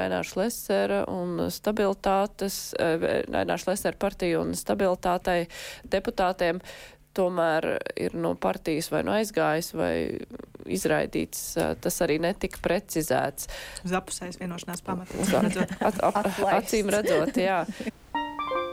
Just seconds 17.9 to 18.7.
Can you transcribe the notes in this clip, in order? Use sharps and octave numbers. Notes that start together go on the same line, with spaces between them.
D4 A#5
D6
C6
F4 C5 D6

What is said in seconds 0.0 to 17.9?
Aināšu Lesera un stabilitātes, eh, Aināšu Lesera partiju un stabilitātei deputātiem. Tomēr ir no partijas vai no aizgājis vai izraidīts, tas arī netika precizēts. Uz apusējas vienošanās pamatā. At, ap, acīm redzot, jā.